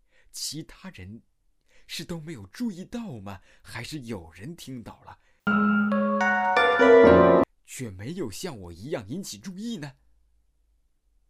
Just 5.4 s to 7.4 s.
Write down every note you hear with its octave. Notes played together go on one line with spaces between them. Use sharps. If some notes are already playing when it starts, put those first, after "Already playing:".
G#3 E6 F6
C#5
F#5 A#5
B4 F5 A5 D6 F6 A6
C4 A#4 B4 C#5 E5 B5
F2 F#3 A#3 C#4 C5 D5